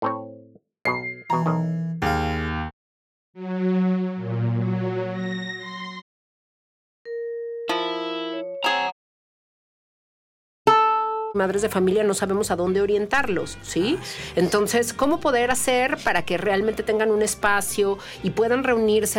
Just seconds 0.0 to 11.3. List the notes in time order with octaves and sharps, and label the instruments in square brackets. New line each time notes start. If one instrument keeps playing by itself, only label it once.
[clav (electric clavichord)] A2 C4 C#5
[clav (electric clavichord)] B1 B2 [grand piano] C7
[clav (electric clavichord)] B2 A#5 [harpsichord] E3
[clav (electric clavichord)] B1 D#3
[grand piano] D#2 [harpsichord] G#4 F5
[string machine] F#3
A#2
F#3
A#6
C6
[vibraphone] A#4
[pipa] F3 [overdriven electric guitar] E4
[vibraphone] C#5
[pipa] C4 G#4 [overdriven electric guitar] F#5 A#5
[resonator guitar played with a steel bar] A4